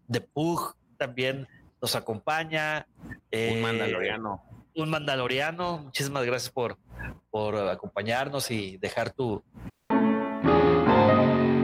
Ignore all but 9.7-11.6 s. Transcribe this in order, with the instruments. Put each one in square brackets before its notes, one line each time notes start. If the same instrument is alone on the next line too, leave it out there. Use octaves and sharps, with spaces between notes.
[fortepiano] A3 C#4
[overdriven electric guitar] E2 F4 [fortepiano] C#4 D4 G#4
[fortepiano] D2 A#3 A5 [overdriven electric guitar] G#2 C5
[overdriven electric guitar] C#3 A#3 [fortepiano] D#5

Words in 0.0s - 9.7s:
De Pug, también nos acompaña. un eh, mandaloriano. Un mandaloriano. Muchísimas gracias por, por acompañarnos y dejar tu